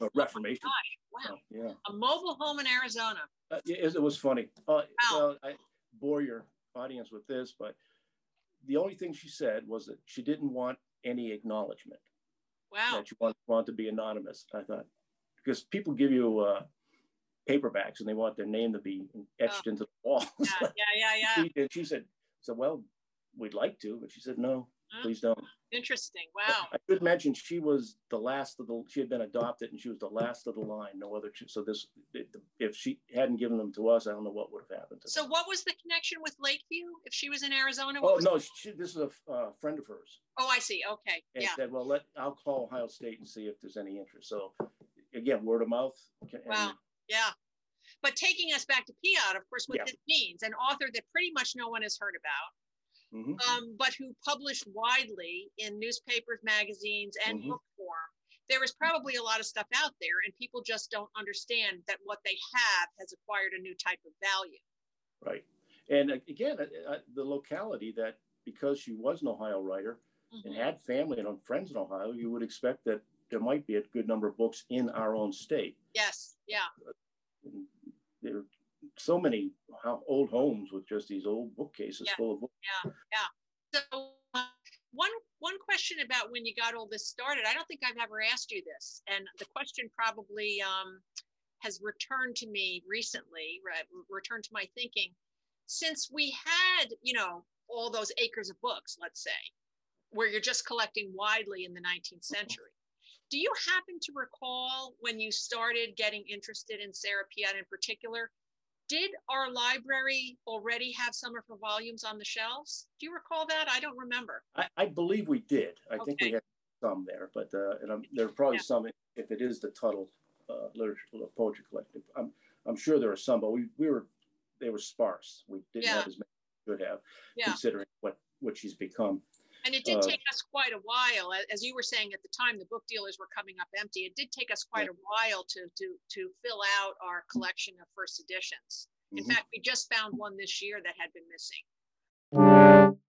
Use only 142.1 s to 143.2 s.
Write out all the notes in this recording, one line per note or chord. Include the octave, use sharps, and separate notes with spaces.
C#3 G3 D4